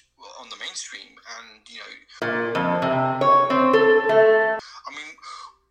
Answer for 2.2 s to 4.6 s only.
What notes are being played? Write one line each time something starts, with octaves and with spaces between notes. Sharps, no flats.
A#2
F2
C3
C#5
C4
A4
A3